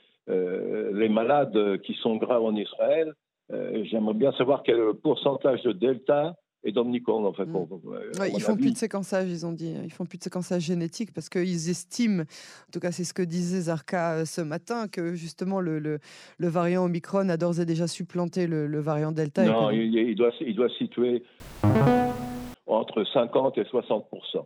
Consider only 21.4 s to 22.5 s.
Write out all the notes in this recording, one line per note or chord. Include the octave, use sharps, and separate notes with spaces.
G#2
C3
A3
C#3
B3